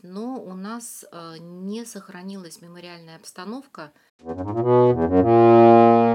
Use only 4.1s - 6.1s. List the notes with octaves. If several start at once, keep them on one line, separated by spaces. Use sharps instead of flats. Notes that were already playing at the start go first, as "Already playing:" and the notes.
E2
F#2
G#2
A#2
B2
E2
F#2
A#2